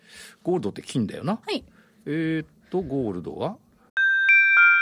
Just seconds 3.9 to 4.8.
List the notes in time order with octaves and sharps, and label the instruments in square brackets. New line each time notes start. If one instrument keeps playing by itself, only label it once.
[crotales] G6
D7
F6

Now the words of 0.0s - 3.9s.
ゴールドって金だよな。はい。えー、っと、ゴールドは？